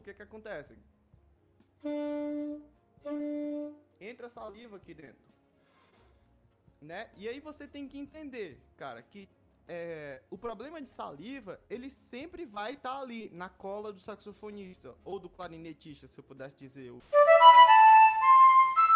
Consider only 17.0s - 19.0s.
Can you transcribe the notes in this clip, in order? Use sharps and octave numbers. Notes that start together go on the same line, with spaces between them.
D5
E5
B5
B5
A5
C6
E6